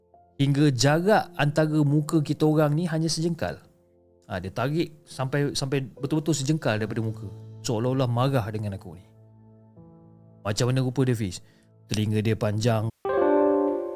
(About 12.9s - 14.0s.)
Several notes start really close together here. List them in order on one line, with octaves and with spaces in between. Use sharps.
G4 C5 C#5 F4 D4